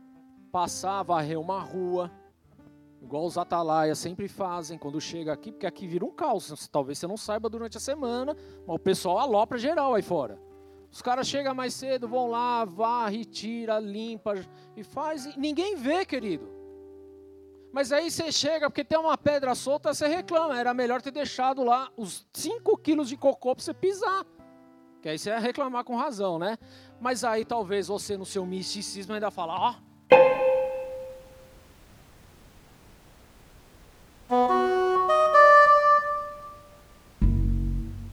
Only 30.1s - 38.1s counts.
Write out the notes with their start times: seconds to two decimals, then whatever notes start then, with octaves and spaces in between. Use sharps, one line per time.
30.12 C5 G#5 A5
34.30 B3
34.49 F#4
35.09 D#5
35.34 D5
35.67 D5
37.22 F#1 E4